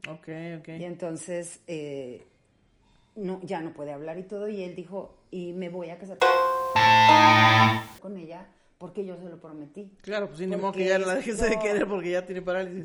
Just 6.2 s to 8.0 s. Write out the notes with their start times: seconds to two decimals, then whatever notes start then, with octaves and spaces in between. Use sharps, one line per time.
6.21 F3 F#4 C5
6.76 A2
7.09 D#4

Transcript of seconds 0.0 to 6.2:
Ok, ok. Y entonces eh, no, ya no puede hablar y todo, y él dijo, y me voy a casar